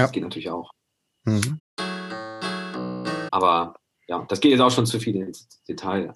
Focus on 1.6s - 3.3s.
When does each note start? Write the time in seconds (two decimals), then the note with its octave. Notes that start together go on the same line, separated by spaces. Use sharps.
1.78 F#3 A3 E4 G#4
2.10 A2
2.42 F#3 A3 E4 G#4
2.74 B1
3.05 A2 E3 A3 D#4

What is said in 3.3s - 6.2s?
Aber ja, das geht jetzt auch schon zu viel ins Detail.